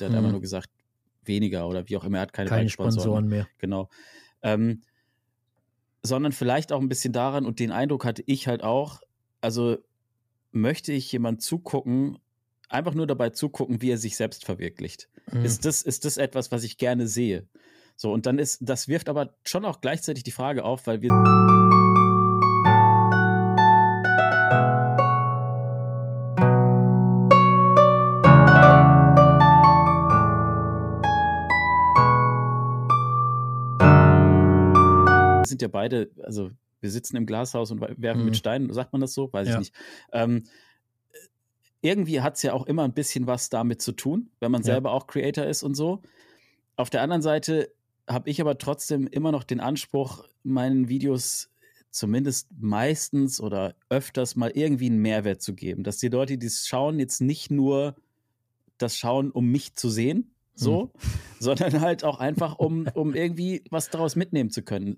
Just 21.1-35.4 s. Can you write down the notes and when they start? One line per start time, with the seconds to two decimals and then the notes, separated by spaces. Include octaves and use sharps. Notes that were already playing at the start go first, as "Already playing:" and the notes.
Already playing: A2 F#3 D6
21.25 E6
21.48 D6
21.71 C#6
21.96 D6
22.42 C#6
22.64 A2 F#3 A5
23.12 F#5
23.57 A5
24.04 F#5
24.18 E5
24.31 F#5
24.50 B2 G#3 E5
24.98 C#5
26.37 B2 F#3
27.31 C#5
27.77 D5
28.24 E2 C#3 G#3 C#5
28.47 F#5
28.55 E5
28.62 D5
28.70 C#5
29.17 D5
29.40 A5
29.63 C#6
29.86 D6
30.09 A2 G#3 D6
31.03 G#5
31.50 B5
31.96 B2 G#3 C#6
32.90 D6
33.80 F#2 D3 G#3 E6
34.75 D6
35.07 F#5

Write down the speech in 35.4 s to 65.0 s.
sind ja beide, also wir sitzen im Glashaus und werfen Mhm. mit Steinen, sagt man das so? Weiß Ja. ich nicht. Ähm, irgendwie hat es ja auch immer ein bisschen was damit zu tun, wenn man Ja. selber auch Creator ist und so. Auf der anderen Seite habe ich aber trotzdem immer noch den Anspruch, meinen Videos zumindest meistens oder öfters mal irgendwie einen Mehrwert zu geben. Dass die Leute, die es schauen, jetzt nicht nur das schauen, um mich zu sehen, so, sondern halt auch einfach, um, um irgendwie was daraus mitnehmen zu können.